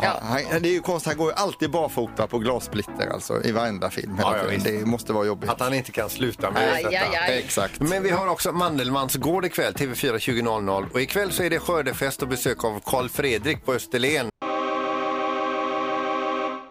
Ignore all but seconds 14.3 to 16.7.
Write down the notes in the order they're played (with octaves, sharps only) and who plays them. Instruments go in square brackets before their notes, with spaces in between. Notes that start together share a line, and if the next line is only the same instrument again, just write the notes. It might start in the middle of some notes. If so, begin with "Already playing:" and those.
[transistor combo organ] C4 D#4 G4 C#5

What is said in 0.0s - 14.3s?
Ja, han, det är ju konstigt, han går ju alltid barfota på glassplitter alltså i varenda film. Ja, ja, det måste vara jobbigt. Att han inte kan sluta med Aj, detta. aj, aj. Exakt. Men vi har också Mandelmans gård ikväll, TV4 20.00. Och ikväll så är det skördefest och besök av Karl Fredrik på Österlen.